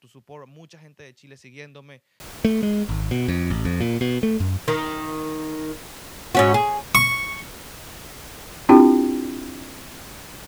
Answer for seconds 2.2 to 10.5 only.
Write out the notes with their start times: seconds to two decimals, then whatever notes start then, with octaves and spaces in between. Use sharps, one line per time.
2.45 A3
2.63 G#3
2.89 G#1
3.11 B2
3.28 F2
3.50 A1
3.65 F2
3.81 A#2
4.01 B2
4.23 A3
4.40 F#2
4.68 D#3
6.35 G#2 C#4 F#4
6.54 G#4
6.95 C#6
8.69 C4 D4 E4 F4 G4 G5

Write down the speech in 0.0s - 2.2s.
tu support. Mucha gente de Chile siguiéndome